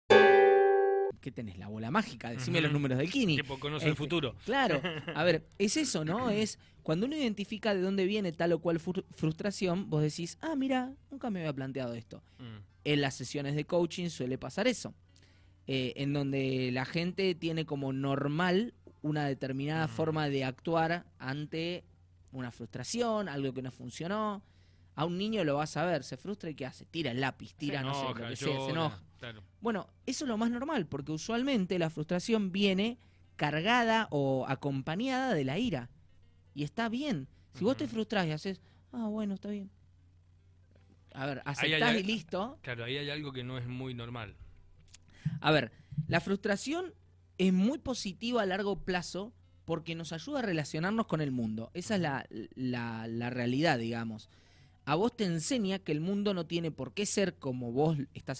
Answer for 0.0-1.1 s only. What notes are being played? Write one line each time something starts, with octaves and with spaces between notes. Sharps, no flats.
G4 G#4 B4 C#5 G5 A5